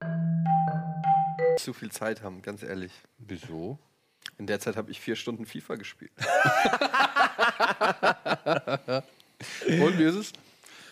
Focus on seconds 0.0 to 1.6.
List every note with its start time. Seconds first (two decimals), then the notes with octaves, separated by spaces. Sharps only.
0.02 E3
0.46 G5
0.68 D#3
1.04 G5
1.39 B4